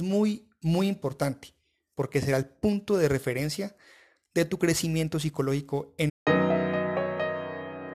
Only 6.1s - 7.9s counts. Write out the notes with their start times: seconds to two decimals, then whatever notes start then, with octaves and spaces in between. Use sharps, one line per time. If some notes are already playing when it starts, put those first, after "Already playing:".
6.27 F#2 D#3 F#3 B3 D#5
6.50 E5
6.73 D#5
6.97 C#5
7.20 D#5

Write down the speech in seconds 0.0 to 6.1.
muy, muy importante porque será el punto de referencia de tu crecimiento psicológico en